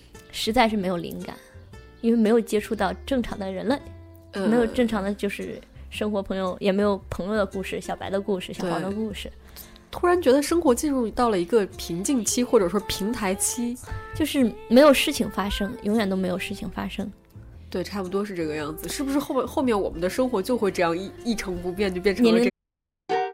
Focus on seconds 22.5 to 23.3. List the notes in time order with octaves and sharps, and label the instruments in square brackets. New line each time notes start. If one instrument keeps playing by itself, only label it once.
[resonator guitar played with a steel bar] G4 A4 A#4 [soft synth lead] F#5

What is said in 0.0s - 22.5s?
实在是没有灵感，因为没有接触到正常的人类，嗯没有正常的就是生活朋友，也没有朋友的故事、小白的故事、小黄的故事，突然觉得生活进入到了一个瓶颈期，或者说平台期。就是没有事情发生，永远都没有事情发生。对，差不多是这个样子。是不是后面后面我们的生活就会这样一一成不变，就变成年龄？